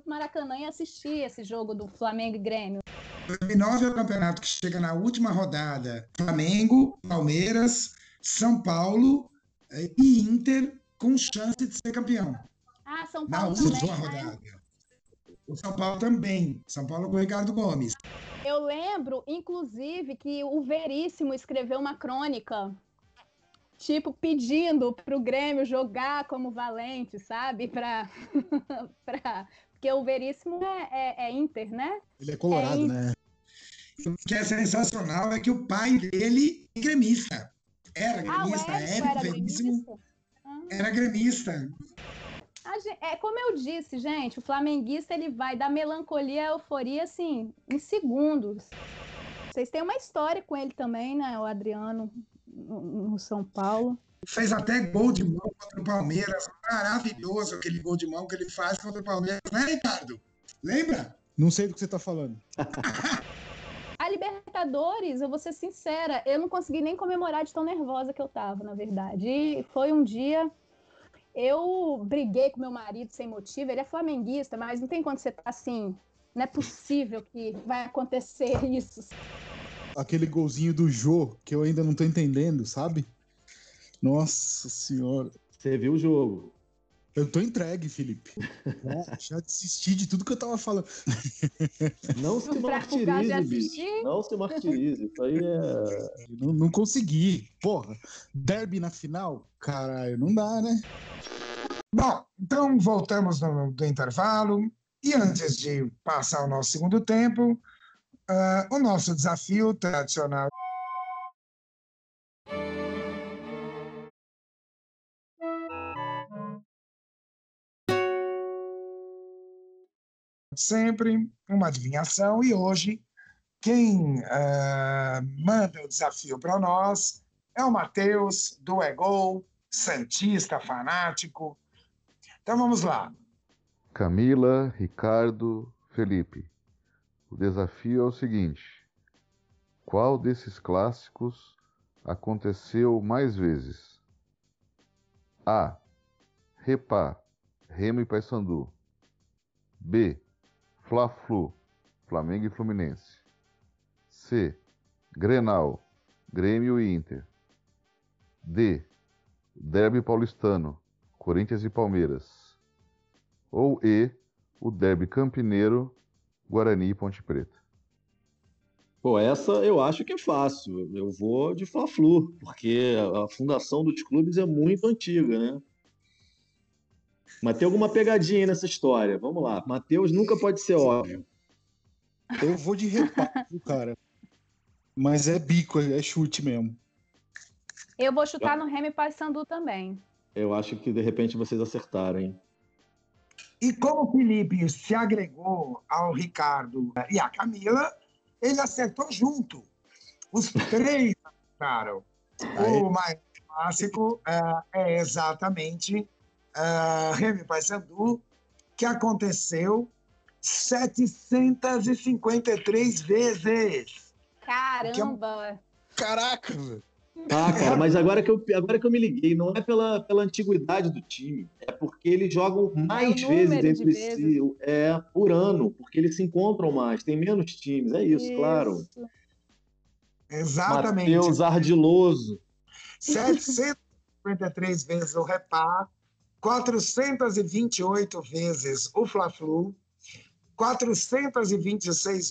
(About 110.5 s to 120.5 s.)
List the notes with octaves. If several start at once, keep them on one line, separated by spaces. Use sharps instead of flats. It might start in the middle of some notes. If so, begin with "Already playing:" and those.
F#5 C6
E2 G3 G#3 D4 A4 D5
D#3 A#3 A4
E4 E5
F2 E4 B4 G#5 A#5 E6
B2 D#3 D4 C#5 A5 B5
D3 D#3 F#3 G#3
F#4 C#5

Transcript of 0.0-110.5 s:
para o Maracanã e assisti esse jogo do Flamengo e Grêmio. 2009 é o campeonato que chega na última rodada. Flamengo, Palmeiras, São Paulo eh, e Inter com chance de ser campeão. Ah, São Paulo Na última também, né? rodada. Né? O São Paulo também. São Paulo com o Ricardo Gomes. Eu lembro, inclusive, que o Veríssimo escreveu uma crônica, tipo, pedindo para o Grêmio jogar como valente, sabe? Pra... pra... Porque o Veríssimo é, é, é Inter, né? Ele é colorado, é né? O que é sensacional é que o pai dele é gremista. Era ah, gremista, ah, é, Veríssimo. Gremista? Era gremista. É como eu disse, gente, o flamenguista ele vai da melancolia à euforia assim em segundos. Vocês têm uma história com ele também, né, o Adriano no São Paulo. Fez até gol de mão contra o Palmeiras, maravilhoso aquele gol de mão que ele faz contra o Palmeiras, né, Ricardo? Lembra? Não sei do que você está falando. A Libertadores, eu vou ser sincera, eu não consegui nem comemorar de tão nervosa que eu tava, na verdade. E foi um dia. Eu briguei com meu marido sem motivo, ele é flamenguista, mas não tem quando você tá assim. Não é possível que vai acontecer isso. Aquele golzinho do Jô, que eu ainda não tô entendendo, sabe? Nossa senhora. Você viu o jogo? Eu tô entregue, Felipe. já desisti de tudo que eu tava falando. Não se martirize, bicho. Não se martirize. Isso aí é. Não, não consegui. Porra, derby na final? Caralho, não dá, né? Bom, então voltamos no, do intervalo. E antes de passar o nosso segundo tempo, uh, o nosso desafio tradicional